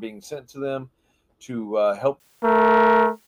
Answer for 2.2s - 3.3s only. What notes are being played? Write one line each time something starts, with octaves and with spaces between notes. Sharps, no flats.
A3 A#4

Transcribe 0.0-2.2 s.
being sent to them to uh, help